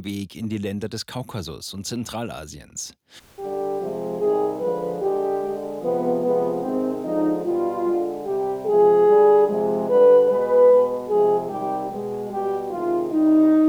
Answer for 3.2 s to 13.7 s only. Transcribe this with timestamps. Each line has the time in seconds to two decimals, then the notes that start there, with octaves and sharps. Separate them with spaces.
3.38 D3 G3 G4
3.79 C3 F3 G#3
4.19 C3 D#3 G3 G#4
4.60 D3 F3 G#3 B4
5.00 D3 G#3 G4
5.42 D3 G#3
5.82 C3 F3 G#3 B3
6.22 C3 F3 G#3 B3
6.63 C3 D#3 G#3 C4
7.03 D3 F3 G#3 D#4
7.44 B2 G3 F4
7.84 D3 G#3
8.25 C3 G3 G4
8.66 C3 F3 G#3 G#4
9.06 D3 G3
9.47 C3 F3 G#3
9.87 D3 G3 B4
10.28 B2 G#3 B4
10.68 B2 G#3
11.08 C3 F3 G#3 G#4
11.49 C3 D#3 G3 G4
11.90 B2 G#3
12.30 B2 G3 G4
12.71 C3 D#3 G#3 F4
13.11 C3 G3 D#4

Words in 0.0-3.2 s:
Weg in die Länder des Kaukasus und Zentralasiens.